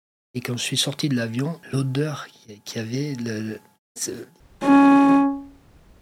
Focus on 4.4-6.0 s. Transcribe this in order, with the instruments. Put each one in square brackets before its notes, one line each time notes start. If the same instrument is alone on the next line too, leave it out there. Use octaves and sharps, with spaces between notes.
[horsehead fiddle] C#4